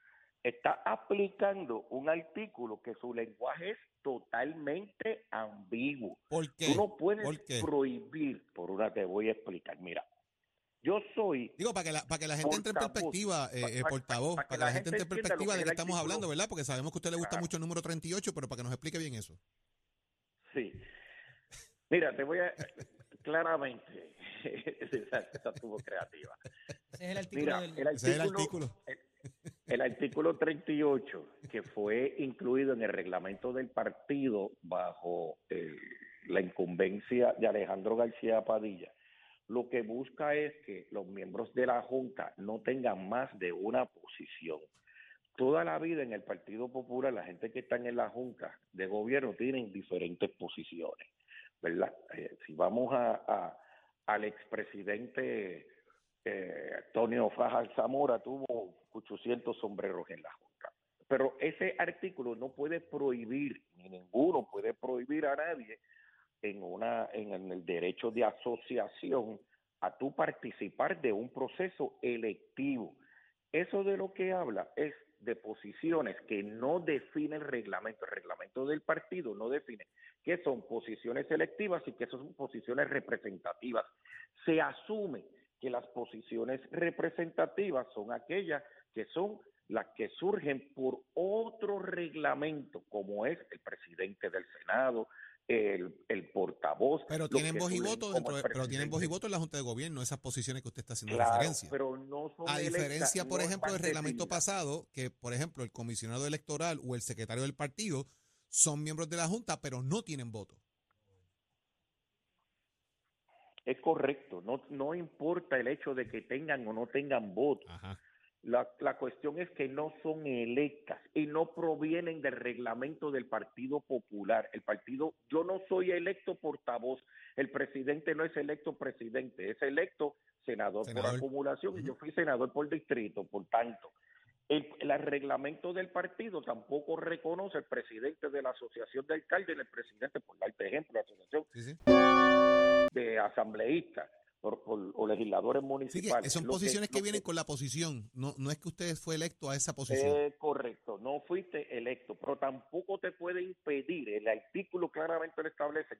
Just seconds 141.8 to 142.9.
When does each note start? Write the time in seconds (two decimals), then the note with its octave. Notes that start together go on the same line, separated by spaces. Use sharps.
141.87 C4 F#4 C#5 D5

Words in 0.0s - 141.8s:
está aplicando un artículo que su lenguaje es totalmente ambiguo. ¿Por qué? Tú no puedes ¿Por qué? prohibir, por una te voy a explicar. Mira, yo soy Digo, para que la, para que la gente entre en perspectiva, eh, eh, portavoz, pa- para que la gente entre en perspectiva que de el estamos artículo. hablando, ¿verdad? Porque sabemos que a usted le gusta Claro. mucho el número 38, pero para que nos explique bien eso. Sí. Mira, te voy a claramente. esa, esa estuvo creativa. Ese es el artículo Mira, del... el Ese es el artículo, artículo. el, el artículo 38, que fue incluido en el reglamento del partido bajo eh, la incumbencia de Alejandro García Padilla, lo que busca es que los miembros de la Junta no tengan más de una posición. Toda la vida en el Partido Popular, la gente que está en la Junta de Gobierno tienen diferentes posiciones, ¿verdad? Eh, si vamos a, al expresidente eh, Antonio Fajas Zamora, tuvo 800 sombreros en la Junta. Pero ese artículo no puede prohibir, ni ninguno puede prohibir a nadie en una en el derecho de asociación a tú participar de un proceso electivo. Eso de lo que habla es de posiciones que no define el reglamento. El reglamento del partido no define qué son posiciones electivas y qué son posiciones representativas. Se asume que las posiciones representativas son aquellas que son las que surgen por otro reglamento, como es el presidente del Senado, el, el portavoz. Pero tienen voz y voto dentro de- pero tienen voz y voto en la Junta de Gobierno, esas posiciones que usted está haciendo Claro, referencia. pero no son A diferencia, por no ejemplo, del reglamento pasado, que por ejemplo el comisionado electoral o el secretario del partido son miembros de la Junta, pero no tienen voto. Es correcto, no, no importa el hecho de que tengan o no tengan voto. Ajá. La, la cuestión es que no son electas y no provienen del reglamento del Partido Popular. El partido, yo no soy electo portavoz, el presidente no es electo presidente, es electo senador, Senador. por acumulación y yo fui senador por distrito, por tanto. El, el reglamento del partido tampoco reconoce el presidente de la Asociación de Alcaldes, el presidente, por darte ejemplo, la Asociación Sí, sí.